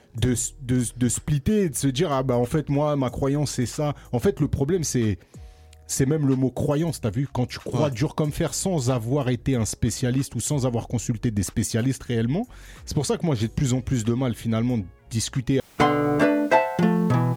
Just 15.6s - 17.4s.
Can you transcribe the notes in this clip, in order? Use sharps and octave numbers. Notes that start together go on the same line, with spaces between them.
B1 D3 B3 F#5 C6
A3 D4 A#4 B4
C5 E5 F#5 A5
F3 A3
B2 E3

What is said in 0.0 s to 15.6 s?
de, de, de splitter, et de se dire, ah bah, en fait, moi, ma croyance, c'est ça. En fait, le problème, c'est. C'est même le mot croyance, t'as vu Quand tu crois Ouais. dur comme fer sans avoir été un spécialiste ou sans avoir consulté des spécialistes réellement. C'est pour ça que moi j'ai de plus en plus de mal finalement de discuter